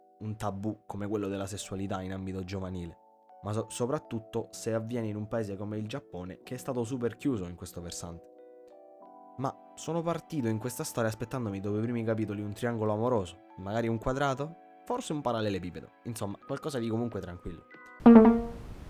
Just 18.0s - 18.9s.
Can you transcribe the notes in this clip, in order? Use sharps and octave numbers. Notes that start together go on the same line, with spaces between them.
A#3
A3
A#3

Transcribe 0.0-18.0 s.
un tabù come quello della sessualità in ambito giovanile, ma so- soprattutto se avviene in un paese come il Giappone che è stato super chiuso in questo versante. Ma sono partito in questa storia aspettandomi dopo i primi capitoli un triangolo amoroso, magari un quadrato, forse un parallelepipedo, insomma qualcosa di comunque tranquillo.